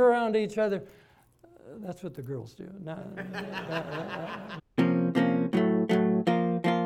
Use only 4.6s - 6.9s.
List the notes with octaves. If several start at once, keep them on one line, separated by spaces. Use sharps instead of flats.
C3 F3 A#3 C#4
C3 F3 A#3 C#4
A2 F#3 A3
A2 F#3 A3
F3 A#3 F4
F3 A#3 F4